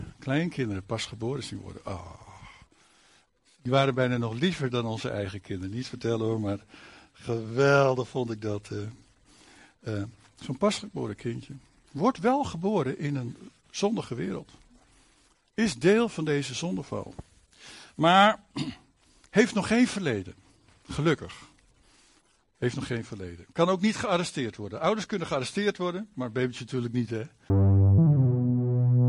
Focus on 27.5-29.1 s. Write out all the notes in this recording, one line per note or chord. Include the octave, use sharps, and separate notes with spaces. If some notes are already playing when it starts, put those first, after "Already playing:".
Already playing: G2
E3
D3
C3
B2